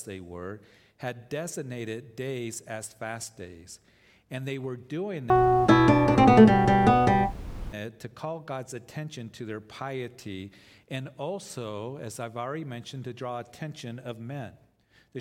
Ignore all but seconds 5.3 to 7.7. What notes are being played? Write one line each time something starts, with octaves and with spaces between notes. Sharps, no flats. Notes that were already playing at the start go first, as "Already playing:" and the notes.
Already playing: B2 F#4
B2 E4
D4
D4
C4
B3
A3
G3
G3
B3
G3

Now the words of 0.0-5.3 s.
they were, had designated days as fast days. And they were doing